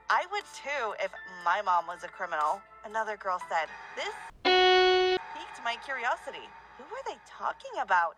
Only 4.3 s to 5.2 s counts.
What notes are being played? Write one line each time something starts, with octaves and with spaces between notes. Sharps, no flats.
F#4